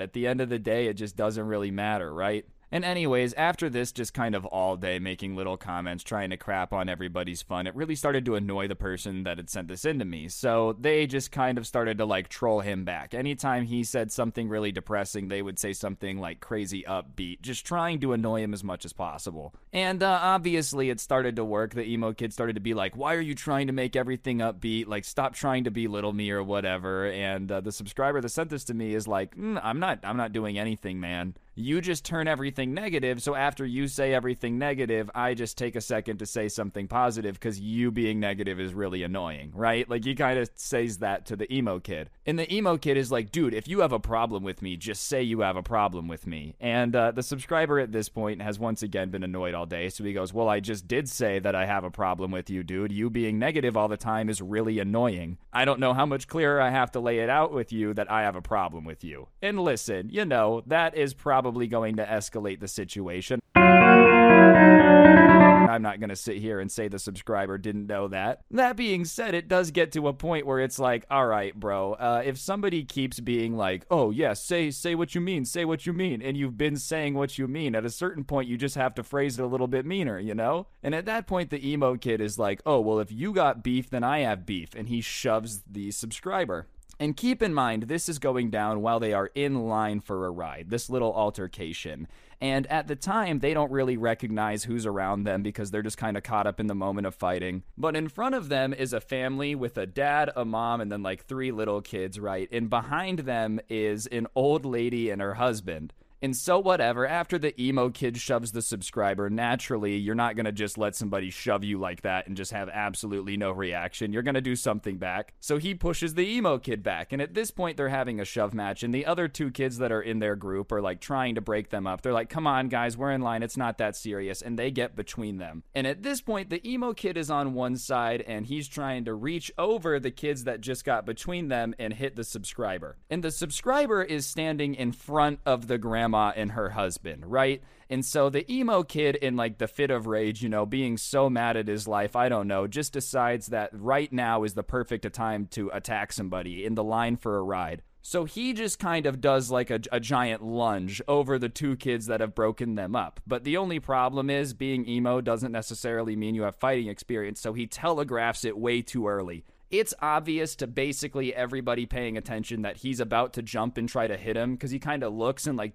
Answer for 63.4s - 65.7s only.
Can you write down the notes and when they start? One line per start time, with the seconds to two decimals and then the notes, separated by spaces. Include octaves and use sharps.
63.56 F#3 F4
63.81 A#3 F#4
64.05 A#3 F4
64.30 F#3 E4
64.55 F#3 D#4
64.79 F#3 D4
65.05 F#3 D#4
65.17 E4
65.29 F#3 E4
65.40 D4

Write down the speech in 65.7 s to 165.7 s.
I'm not going to sit here and say the subscriber didn't know that. That being said, it does get to a point where it's like, all right, bro, uh, if somebody keeps being like, oh, yeah, say, say what you mean, say what you mean, and you've been saying what you mean, at a certain point, you just have to phrase it a little bit meaner, you know? And at that point, the emo kid is like, oh, well, if you got beef, then I have beef. And he shoves the subscriber. And keep in mind, this is going down while they are in line for a ride, this little altercation. And at the time, they don't really recognize who's around them because they're just kind of caught up in the moment of fighting. But in front of them is a family with a dad, a mom, and then like three little kids, right? And behind them is an old lady and her husband. And so, whatever, after the emo kid shoves the subscriber, naturally, you're not going to just let somebody shove you like that and just have absolutely no reaction. You're going to do something back. So he pushes the emo kid back. And at this point, they're having a shove match. And the other two kids that are in their group are like trying to break them up. They're like, come on, guys, we're in line. It's not that serious. And they get between them. And at this point, the emo kid is on one side and he's trying to reach over the kids that just got between them and hit the subscriber. And the subscriber is standing in front of the grandma grandma and her husband, right? And so the emo kid, in like the fit of rage, you know, being so mad at his life, I don't know, just decides that right now is the perfect time to attack somebody in the line for a ride. So he just kind of does like a, a, giant lunge over the two kids that have broken them up. But the only problem is being emo doesn't necessarily mean you have fighting experience, so he telegraphs it way too early it's obvious to basically everybody paying attention that he's about to jump and try to hit him because he kind of looks and like